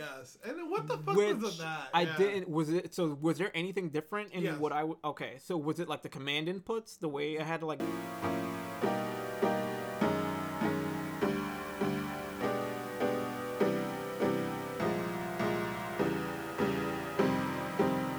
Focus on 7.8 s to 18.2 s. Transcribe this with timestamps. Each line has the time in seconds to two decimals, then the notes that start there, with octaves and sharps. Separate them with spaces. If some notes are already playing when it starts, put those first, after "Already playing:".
Already playing: A2 F3 A#3 C#4 E4
8.22 A2 F3 A#3 C#4 E4
8.82 B2 G3 A#3 D#4 G4
9.42 B2 G3 A#3 D#4 G4
10.01 F#2 D#3 G#3 C#4
10.61 F#2 D#3 G#3 C#4
11.21 D2 D3 G3
11.81 D2 D3 G3
12.41 B2 G#3 B3 D4 G4
13.00 B2 G#3 B3 D4 G4
13.60 C3 E3 G3 B3 D4
14.20 C3 E3 G3 B3 D4
14.80 C2 A#2 F3 G#3
15.39 C2 A#2 F3 G#3
15.99 E2 C#3 E3 G3
16.58 E2 C#3 E3 G3
17.19 F2 C3 D#3 G3 C4
17.79 F2 C3 D#3 G3 C4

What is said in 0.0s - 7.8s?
yes. And what the fuck was that? I Yeah. didn't. Was it so? Was there anything different in Yes. what I? w- Okay, so was it like the command inputs, the way I had to like